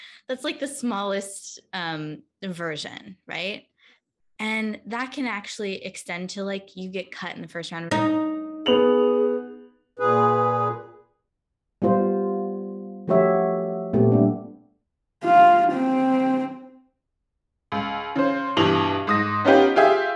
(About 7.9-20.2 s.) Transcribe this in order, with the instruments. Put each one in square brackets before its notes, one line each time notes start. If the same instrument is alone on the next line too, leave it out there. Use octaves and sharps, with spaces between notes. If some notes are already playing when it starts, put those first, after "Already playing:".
[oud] D#4
[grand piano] B3 F7 F#7 [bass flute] G#4
[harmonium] A#2 G#4 B4
[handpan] G3 B3 F4 C5
F3 A3 F#4 G4 C#5 E5
A#2 A3 B3 C4 G4
G3 D4
[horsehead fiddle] F4
C4
[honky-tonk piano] C#2
C#3 C5
G2 B2 E3 F7 F#7
G#2 D#6 A#6
B3 C#4 D#4 F4 G4 B4
F4 G4 G#4 E5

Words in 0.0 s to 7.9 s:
that's like the smallest um, version, right? And that can actually extend to like you get cut in the first round of